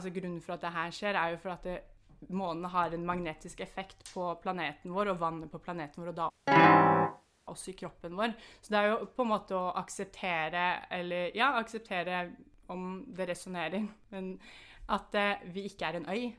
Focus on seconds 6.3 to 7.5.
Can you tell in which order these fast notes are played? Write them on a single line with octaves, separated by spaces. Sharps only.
C#4 G3 E3 C4 G#2